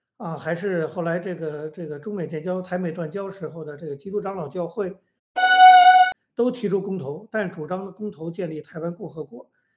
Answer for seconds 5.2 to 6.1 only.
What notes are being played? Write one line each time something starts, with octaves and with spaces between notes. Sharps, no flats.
F#5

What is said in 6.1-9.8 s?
都提出公投，但主张的公投建立台湾共和国，